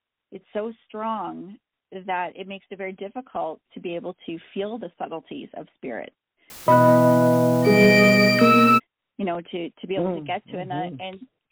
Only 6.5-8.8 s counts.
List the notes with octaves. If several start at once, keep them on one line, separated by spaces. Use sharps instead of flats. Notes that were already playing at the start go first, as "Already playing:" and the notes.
B2 E3 B3 D#5 B5 F#6
G3 G#4 D#5 D7
A#3 A#4 E6